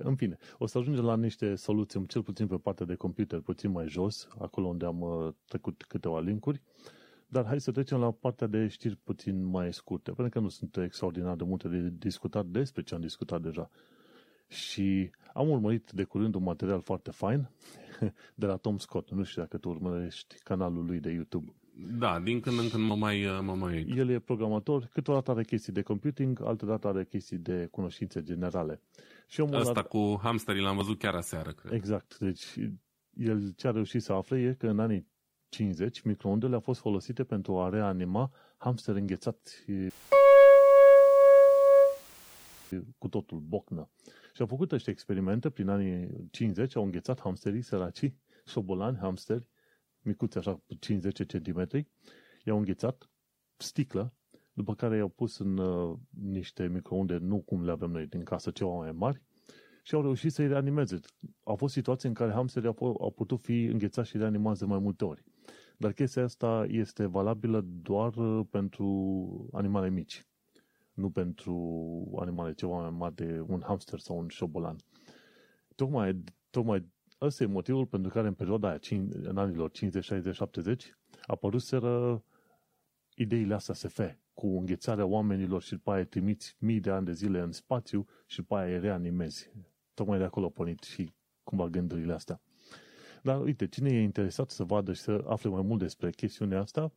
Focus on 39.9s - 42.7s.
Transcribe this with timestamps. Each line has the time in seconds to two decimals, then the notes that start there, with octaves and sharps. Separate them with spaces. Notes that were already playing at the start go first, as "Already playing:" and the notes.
40.12 C#5 C#6